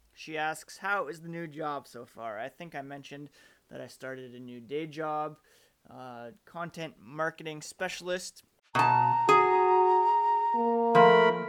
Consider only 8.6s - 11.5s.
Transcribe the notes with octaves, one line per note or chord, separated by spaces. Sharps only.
B2 A5 A#5
F#4 G#4
A#3
F3 A3 A#4 B5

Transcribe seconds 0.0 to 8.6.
She asks, How is the new job so far? I think I mentioned that I started a new day job, uh, content marketing specialist